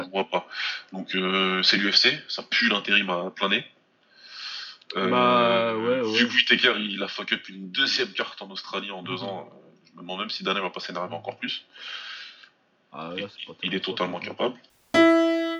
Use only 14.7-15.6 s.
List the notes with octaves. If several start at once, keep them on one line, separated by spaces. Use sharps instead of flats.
E4